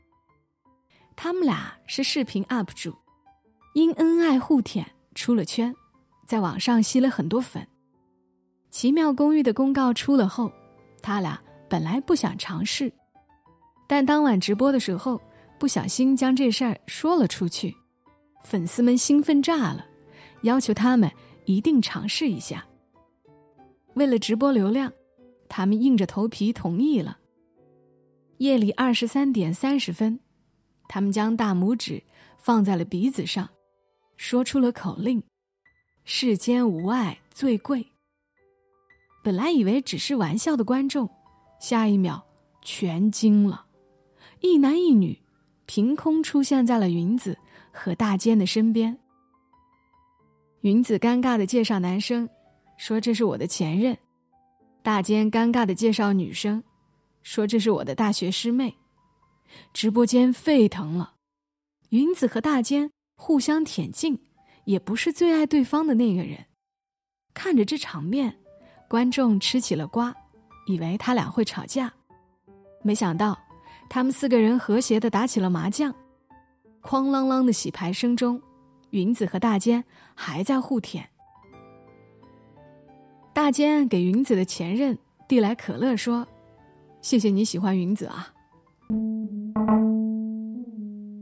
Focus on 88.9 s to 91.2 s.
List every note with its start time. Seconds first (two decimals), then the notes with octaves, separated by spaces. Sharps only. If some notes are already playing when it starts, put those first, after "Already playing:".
Already playing: A3
89.24 G3
89.32 G#3
89.44 A3
89.56 A3
89.68 A3
90.55 B3
90.62 A#3
90.69 A3
90.77 G#3